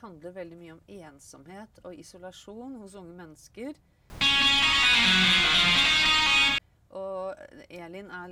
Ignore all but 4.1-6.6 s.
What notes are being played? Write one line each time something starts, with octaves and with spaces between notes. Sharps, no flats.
C#4
C#4
D#4
C#4
B3
A#3
F#3
F3
D#3
F3
F3
C#4
D#4
D#4
C#4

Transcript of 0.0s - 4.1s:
handler veldig mye om ensomhet og isolasjon hos unge mennesker.